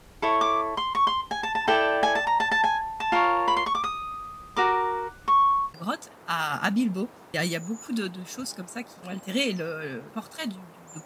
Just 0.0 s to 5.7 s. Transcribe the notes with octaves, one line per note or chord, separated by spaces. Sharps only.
E4 A4 C#5 C#6
D6
C6
C#6
C6
G#5
A5
A5
E4 A4 D5 G5
G#5
A5
A#5
A5
A5
G#5
A5
F4 A#4 C#5
B5
C6
C#6
D6
D#6
F#4 A#4 D6
C#6